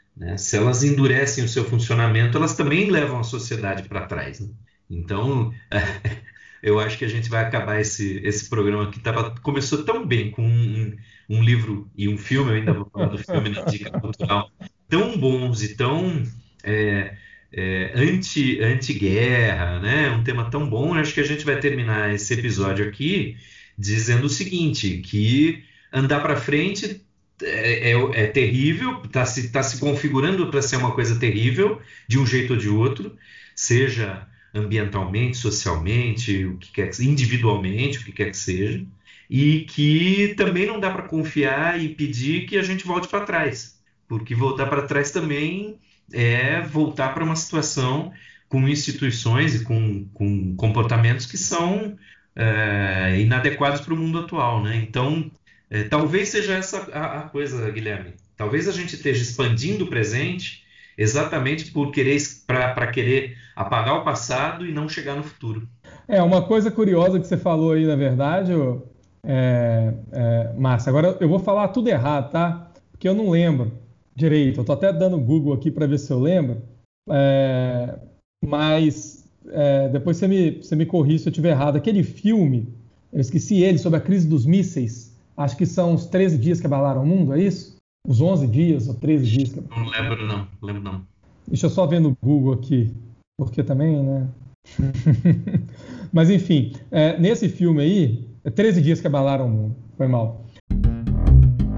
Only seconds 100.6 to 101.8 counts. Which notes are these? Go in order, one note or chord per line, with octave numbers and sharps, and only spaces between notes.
D#1
A#2
E1
C2
B2
G#1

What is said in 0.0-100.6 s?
Né? Se elas endurecem o seu funcionamento, elas também levam a sociedade para trás. Né? Então, eu acho que a gente vai acabar esse, esse programa que tava, começou tão bem com um, um livro e um filme, eu ainda vou falar do filme na dica cultural, tão bons e tão é, é, anti, anti-guerra, né? um tema tão bom, acho que a gente vai terminar esse episódio aqui dizendo o seguinte, que andar para frente é, é, é, terrível, está se, tá se configurando para ser uma coisa terrível, de um jeito ou de outro, seja ambientalmente, socialmente, o que quer que, individualmente, o que quer que seja, e que também não dá para confiar e pedir que a gente volte para trás, porque voltar para trás também é voltar para uma situação com instituições e com, com comportamentos que são é, inadequados para o mundo atual, né? Então, é, talvez seja essa a, a coisa, Guilherme. Talvez a gente esteja expandindo o presente exatamente por querer para querer apagar o passado e não chegar no futuro. É uma coisa curiosa que você falou aí, na verdade, é, é, Márcia. Agora eu vou falar tudo errado, tá? Porque eu não lembro direito. Eu tô até dando Google aqui para ver se eu lembro. É, mas é, depois você me, você me se eu estiver errado. Aquele filme, eu esqueci ele, sobre a crise dos mísseis. Acho que são os 13 dias que abalaram o mundo, é isso? Os 11 dias ou 13 dias. Que... Não lembro não, lembro não. Deixa eu só ver no Google aqui, porque também, né? Mas enfim, é, nesse filme aí, é 13 dias que abalaram o mundo, foi mal.